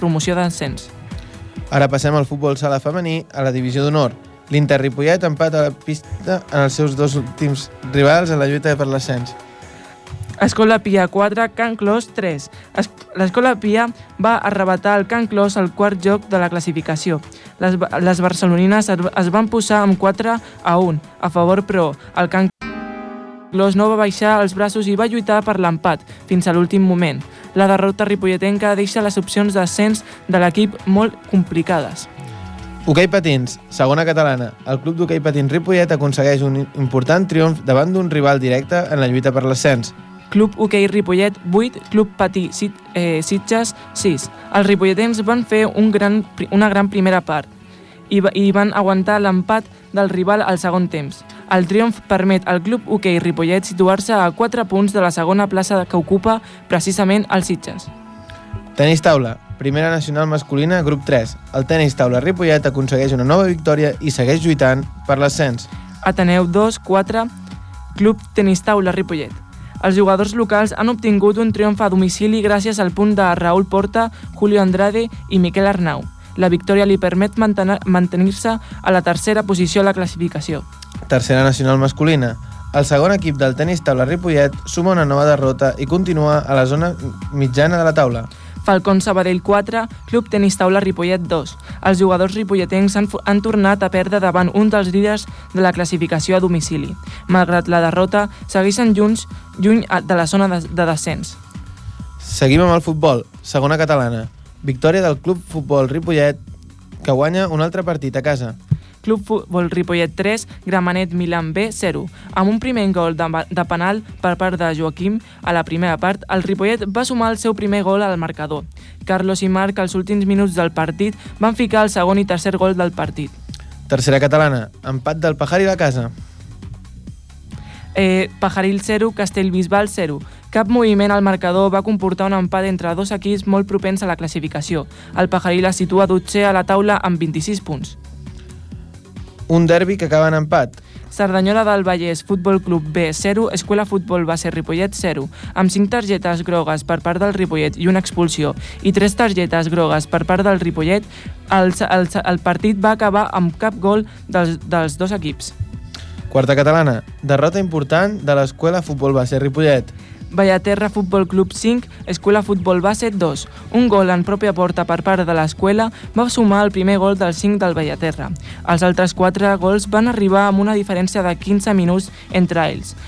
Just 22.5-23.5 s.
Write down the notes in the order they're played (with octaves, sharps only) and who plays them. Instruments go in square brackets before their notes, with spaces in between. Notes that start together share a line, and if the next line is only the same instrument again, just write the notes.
[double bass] G#3 B3 [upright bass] A3 D4 [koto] C4 [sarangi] G4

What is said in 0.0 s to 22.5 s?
promoció d'ascens. Ara passem al futbol sala femení a la divisió d'honor. L'Inter Ripollet empata a la pista en els seus dos últims rivals en la lluita per l'ascens. Escola Pia 4, Can Clos 3. Es L'Escola Pia va arrebatar al Can Clos el quart joc de la classificació. Les, les barcelonines es, van posar amb 4 a 1 a favor, però el Can